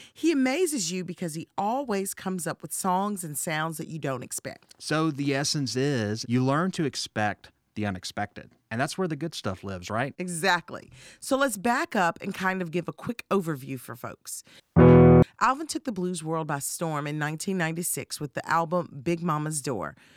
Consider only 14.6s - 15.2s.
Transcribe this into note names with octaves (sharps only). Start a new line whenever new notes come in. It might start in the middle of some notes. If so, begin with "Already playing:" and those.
E2 B2 B3